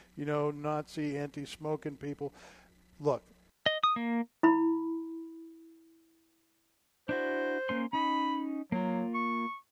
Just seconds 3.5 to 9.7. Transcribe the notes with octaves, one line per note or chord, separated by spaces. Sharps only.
D#5
D#6
A#3
E4 B5
D4 E4 F#4 C5
A#3 C#4 C6
C#4 D#4 B5
F#3 A#3 F4
C#6